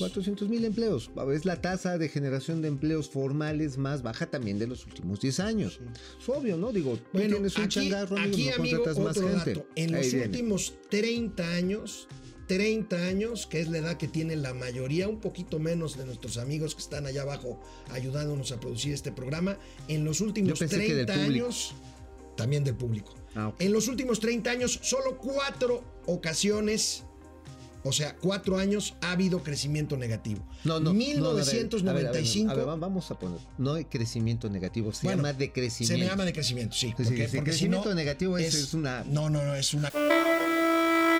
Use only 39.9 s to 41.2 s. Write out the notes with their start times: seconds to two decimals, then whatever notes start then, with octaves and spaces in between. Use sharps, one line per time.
39.95 D4
40.10 E4
40.25 E4
40.40 E4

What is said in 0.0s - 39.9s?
400 mil empleos. Es la tasa de generación de empleos formales más baja también de los últimos 10 años. Es obvio, ¿no? Digo, tú Bueno, tienes un aquí, changarro, amigo, aquí, no amigo, contratas más gente. En Ahí los viene. últimos 30 años, 30 años, que es la edad que tiene la mayoría, un poquito menos de nuestros amigos que están allá abajo ayudándonos a producir este programa, en los últimos Yo pensé que del 30 público. años, también del público. Ah. En los últimos 30 años, solo cuatro ocasiones, o sea, cuatro años, ha habido crecimiento negativo. No, no. 1995. no, a ver, a ver, a ver, a ver, vamos a poner. No hay crecimiento negativo, se Bueno, llama decrecimiento. Se le llama decrecimiento, sí. Porque, sí, porque si crecimiento no, negativo es- es una- No, no, no, es una